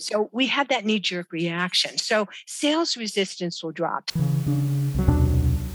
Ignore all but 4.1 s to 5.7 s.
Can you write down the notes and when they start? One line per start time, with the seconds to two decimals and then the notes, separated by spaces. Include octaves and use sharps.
4.15 C#3 E3
4.46 C#3 D4
4.94 C2 F#3
5.08 D#2 B2 D4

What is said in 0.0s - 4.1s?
So we have that knee jerk reaction. So sales resistance will drop.